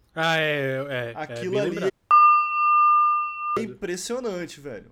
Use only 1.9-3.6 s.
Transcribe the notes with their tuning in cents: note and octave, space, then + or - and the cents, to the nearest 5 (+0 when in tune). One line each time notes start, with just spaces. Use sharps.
D6 +40